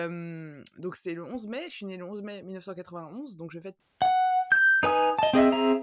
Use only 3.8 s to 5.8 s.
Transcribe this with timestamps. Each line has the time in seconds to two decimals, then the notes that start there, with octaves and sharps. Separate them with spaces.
4.02 F#5
4.52 G6
4.83 D#4 B4 G#5 D#6
5.19 D#5 A5
5.33 C4 G#4 D#5 E5
5.52 C4 G#4 E5 A#5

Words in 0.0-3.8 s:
donc c'est le 11 mai je suis née le 11 mai 1991 donc je fête